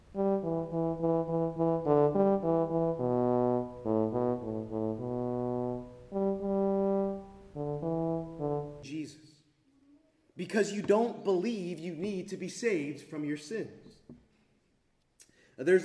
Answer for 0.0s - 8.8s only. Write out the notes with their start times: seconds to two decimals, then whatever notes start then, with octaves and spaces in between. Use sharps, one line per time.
0.16 G3
0.43 E3
0.72 E3
1.01 E3
1.28 E3
1.57 E3
1.86 D3
2.15 G3
2.43 E3
2.70 E3
2.99 B2
3.85 A2
4.13 B2
4.42 A2
4.71 A2
4.99 B2
6.12 G3
6.41 G3
7.55 D3
7.83 E3
8.40 D3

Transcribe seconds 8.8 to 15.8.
Jesus. Because you don't believe you need to be saved from your sins. There's